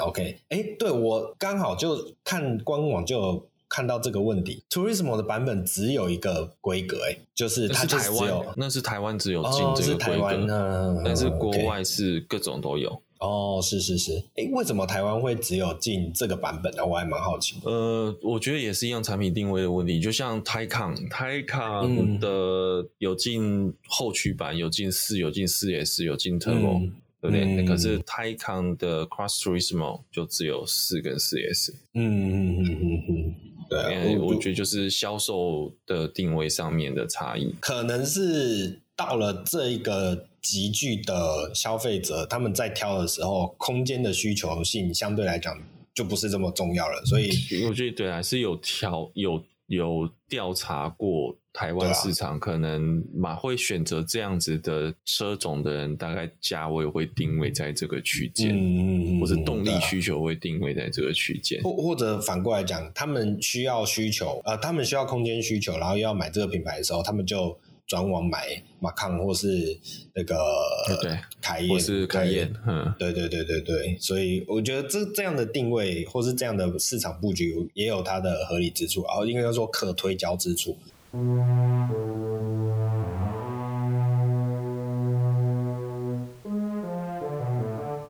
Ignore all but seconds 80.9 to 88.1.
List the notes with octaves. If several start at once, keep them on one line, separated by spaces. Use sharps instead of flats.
B2
A2
A2
A2
F2
F#2
G#2
A2
B2
G#3
F3
D3
B2
A2
D3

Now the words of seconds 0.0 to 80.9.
OK，哎、欸，对我刚好就看官网就有看到这个问题，Turismo 的版本只有一个规格，哎，就是它就是台湾，那是台湾只有进这个规格，哦、但是国外是各种都有。哦，是是是，诶，为什么台湾会只有进这个版本呢？我还蛮好奇。呃，我觉得也是一样产品定位的问题，就像 Taycan，Taycan 的有进后驱版，有进四，有进四 S，有进 Turbo，、嗯、对不对？嗯、可是 Taycan 的 Cross Turismo 就只有四跟四 S。嗯嗯嗯嗯嗯，对、啊，我觉得就是销售的定位上面的差异，可能是到了这一个。集聚的消费者，他们在挑的时候，空间的需求性相对来讲就不是这么重要了。所以我觉得对，还是有挑有有调查过台湾市场，可能马会选择这样子的车种的人，大概价位会定位在这个区间，嗯，或者动力需求会定位在这个区间，或或者反过来讲，他们需要需求，呃，他们需要空间需求，然后又要买这个品牌的时候，他们就。转网买马康或是那个对凯宴或是凯宴，嗯，对对对对对，所以我觉得这这样的定位或是这样的市场布局也有它的合理之处，然后应该说可推交之处。